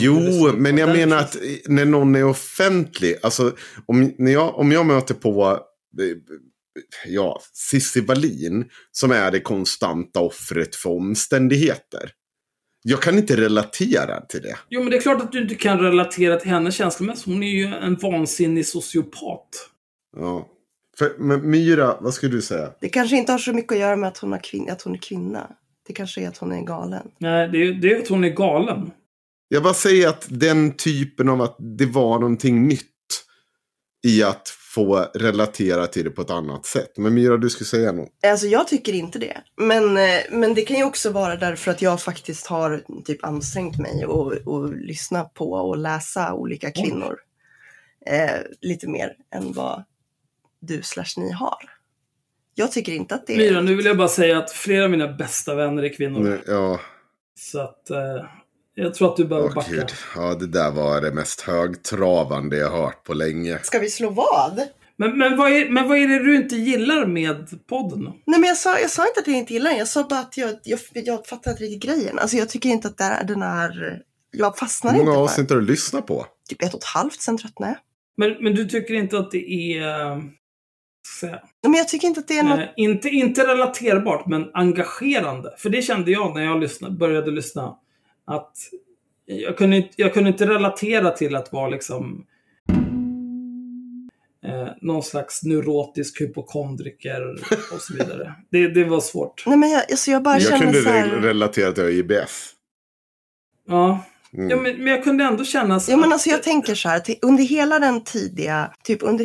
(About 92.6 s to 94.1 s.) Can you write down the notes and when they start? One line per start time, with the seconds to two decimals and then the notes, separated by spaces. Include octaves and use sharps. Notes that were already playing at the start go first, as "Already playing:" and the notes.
92.69 D4
92.74 B3